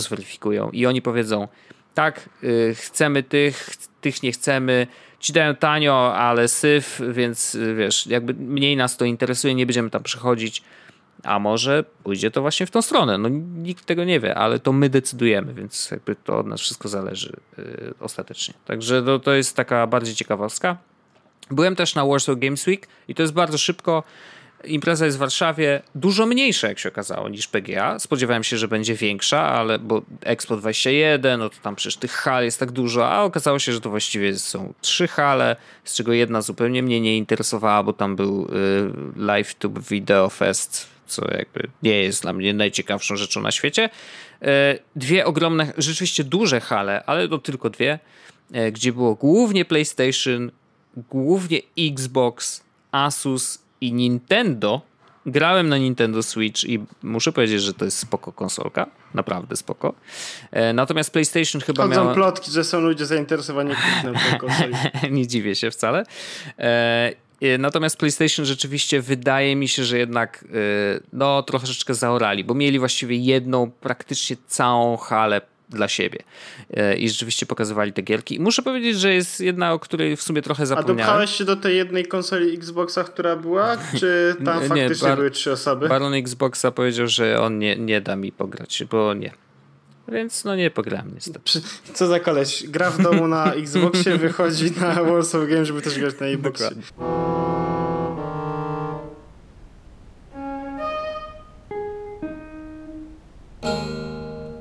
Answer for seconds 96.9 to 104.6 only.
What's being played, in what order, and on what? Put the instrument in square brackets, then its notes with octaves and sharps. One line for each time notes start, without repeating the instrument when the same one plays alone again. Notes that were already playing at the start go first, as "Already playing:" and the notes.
[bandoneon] F2 B2 E3
D3 D#3
[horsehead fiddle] C#4
D#5
[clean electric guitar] G#4
D#4
[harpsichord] D#2 G#3 A#4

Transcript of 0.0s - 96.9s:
zweryfikują i oni powiedzą, tak, yy, chcemy tych, tych nie chcemy, ci dają tanio, ale syf, więc yy, wiesz, jakby mniej nas to interesuje, nie będziemy tam przychodzić a może pójdzie to właśnie w tą stronę. No nikt tego nie wie, ale to my decydujemy, więc jakby to od nas wszystko zależy yy, ostatecznie. Także to, to jest taka bardziej ciekawostka. Byłem też na Warsaw Games Week i to jest bardzo szybko. Impreza jest w Warszawie dużo mniejsza, jak się okazało, niż PGA. Spodziewałem się, że będzie większa, ale bo Expo 21, no to tam przecież tych hal jest tak dużo, a okazało się, że to właściwie są trzy hale, z czego jedna zupełnie mnie nie interesowała, bo tam był y, Live Tube Video Fest co jakby nie jest dla mnie najciekawszą rzeczą na świecie. E, dwie ogromne, rzeczywiście duże hale, ale to tylko dwie, e, gdzie było głównie PlayStation, głównie Xbox, Asus i Nintendo. Grałem na Nintendo Switch i muszę powiedzieć, że to jest spoko konsolka. Naprawdę spoko. E, natomiast PlayStation chyba Chodzą miała... plotki, że są ludzie zainteresowani kupnem tej konsoli. Nie dziwię się wcale. Y, natomiast PlayStation rzeczywiście wydaje mi się, że jednak y, no troszeczkę zaorali, bo mieli właściwie jedną praktycznie całą halę dla siebie. Y, I rzeczywiście pokazywali te gierki. I muszę powiedzieć, że jest jedna, o której w sumie trochę zapomniałem. A dopchałeś się do tej jednej konsoli Xboxa, która była? Czy tam nie, faktycznie były trzy osoby? Baron Xboxa powiedział, że on nie, nie da mi pograć, bo nie. Więc no nie pogram niestety. Co za koleś? Gra w domu na Xboxie, wychodzi na Warsaw Game, żeby też grać na Xboxie.